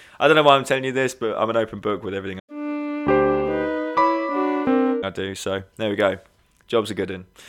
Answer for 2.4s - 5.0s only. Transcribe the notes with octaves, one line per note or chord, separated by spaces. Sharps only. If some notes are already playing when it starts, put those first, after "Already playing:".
D4
D2 G4 C5
D#4 B4
E4 C#5 B5 D6
D4 F#4
C4 D4 A#4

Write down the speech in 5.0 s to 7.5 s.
I do. So there we go. Job's a good one.